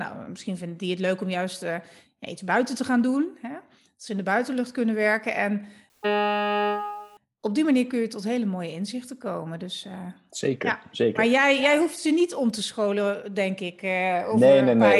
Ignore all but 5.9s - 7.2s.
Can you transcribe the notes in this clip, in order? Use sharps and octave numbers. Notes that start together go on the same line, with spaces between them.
G#3 G#4